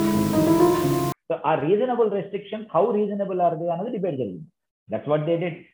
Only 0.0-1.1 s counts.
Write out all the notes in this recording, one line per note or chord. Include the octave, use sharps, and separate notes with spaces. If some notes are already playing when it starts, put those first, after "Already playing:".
Already playing: D3 G#3 E4
G#1
E3 D#4
E4
F#3 F4
C#3